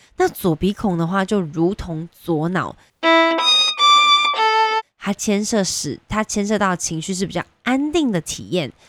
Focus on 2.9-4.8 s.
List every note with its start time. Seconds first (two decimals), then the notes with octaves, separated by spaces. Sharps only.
3.03 E4
3.41 D#6
3.81 D6
4.37 A4